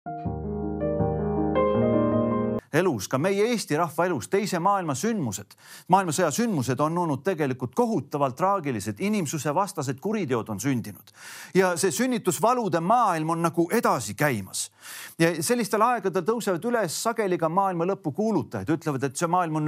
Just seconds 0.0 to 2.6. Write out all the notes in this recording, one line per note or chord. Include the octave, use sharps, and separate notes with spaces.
D#3 F5
D#2
G#3
D#4
D#3 D5
D#2
G#3
D#4
G#3 C5
A#2
D#5
D#4 D5
A#2 D#5
G#3 C6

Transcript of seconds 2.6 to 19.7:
elus, ka meie Eesti rahva elus, teise maailma sündmused, maailmasõja sündmused on olnud tegelikult kohutavalt traagilised, inimsusevastased kuriteod on sündinud. Ja see sünnitusvalude maailm on nagu edasi käimas. ja sellistel aegadel tõusevad üles sageli ka maailma lõpu kuulutajad, ütlevad, et see maailm on